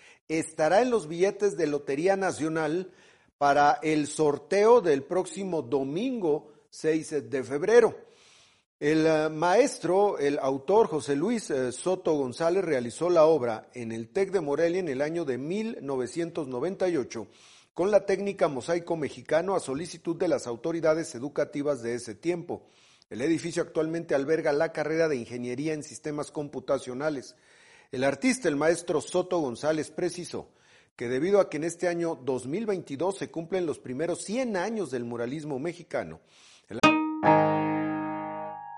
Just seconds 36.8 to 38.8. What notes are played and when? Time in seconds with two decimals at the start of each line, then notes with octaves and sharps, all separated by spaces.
36.83 D#4
37.23 G#2 D#3 G5 G#5 A#5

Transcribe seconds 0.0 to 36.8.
estará en los billetes de Lotería Nacional para el sorteo del próximo domingo 6 de febrero. El eh, maestro, el autor José Luis eh, Soto González realizó la obra en el TEC de Morelia en el año de 1998 con la técnica mosaico mexicano a solicitud de las autoridades educativas de ese tiempo. El edificio actualmente alberga la carrera de Ingeniería en Sistemas Computacionales. El artista, el maestro Soto González, precisó que debido a que en este año 2022 se cumplen los primeros 100 años del muralismo mexicano, el